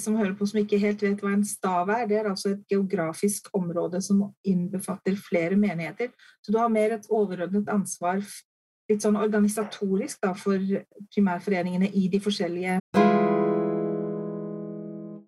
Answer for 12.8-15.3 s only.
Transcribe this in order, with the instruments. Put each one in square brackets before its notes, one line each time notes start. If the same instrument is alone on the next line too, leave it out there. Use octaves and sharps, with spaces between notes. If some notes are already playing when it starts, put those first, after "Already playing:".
[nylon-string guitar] E3 G3 G#3 E4 F4 G#4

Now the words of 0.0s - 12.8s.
som hører på som ikke helt vet hva en stav er, det er altså et geografisk område som innbefatter flere menigheter. Så du har mer et overordnet ansvar litt sånn organisatorisk da, for primærforeningene i de forskjellige